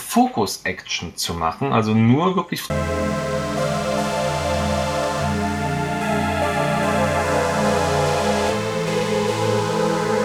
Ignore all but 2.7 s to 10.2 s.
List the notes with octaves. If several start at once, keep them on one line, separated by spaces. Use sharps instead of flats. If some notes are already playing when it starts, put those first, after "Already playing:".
Already playing: E2 D3 G#3 C5 E5
D5 F5
F5 A5
F2 D3 G#3
E5 G#5
D5 F5
C5 E5
B4 D5
G#4 B4
G#4 B4
A2 E3 G#3 A4 C5
G#4 B4
G#4 B4